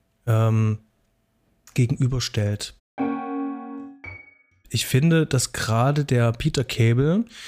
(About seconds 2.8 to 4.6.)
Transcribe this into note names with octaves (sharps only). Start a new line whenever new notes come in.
A#3 C#4 F#5 G5
C#7